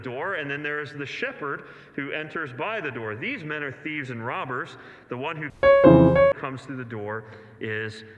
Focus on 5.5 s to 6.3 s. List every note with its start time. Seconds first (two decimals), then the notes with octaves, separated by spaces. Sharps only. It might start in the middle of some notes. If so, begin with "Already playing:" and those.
5.63 C#5
5.84 F2 C#3 E3 C5
6.15 C#5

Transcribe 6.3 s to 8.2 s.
comes through the door is